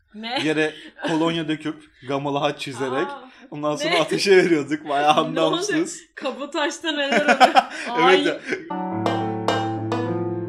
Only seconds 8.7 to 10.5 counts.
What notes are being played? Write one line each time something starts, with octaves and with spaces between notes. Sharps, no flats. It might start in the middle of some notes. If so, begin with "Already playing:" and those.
Already playing: F#3 D4 E4
A2
C4
A3
A2 C4
A2
B3
F3